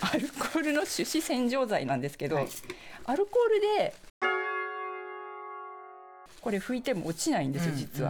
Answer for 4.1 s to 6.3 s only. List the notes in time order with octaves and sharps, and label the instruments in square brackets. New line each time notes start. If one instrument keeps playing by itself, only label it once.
[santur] F#4 G#4 C#5 F5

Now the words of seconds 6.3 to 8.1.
これ拭いても落ちないんですようん実は。